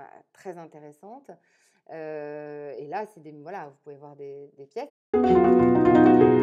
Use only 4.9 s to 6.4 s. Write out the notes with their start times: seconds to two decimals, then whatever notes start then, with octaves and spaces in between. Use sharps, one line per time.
5.14 B3 G#4
5.24 F#4
5.30 F#3
5.35 F4
5.44 B3 F#4
5.59 B2 F4
5.74 B3 D#4
5.85 F4
5.90 B2 D#4
6.05 B3 F#4
6.20 B2 G#4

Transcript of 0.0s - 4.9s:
très intéressantes. Euh, et là, c'est des, voilà, vous pouvez voir des, pièces.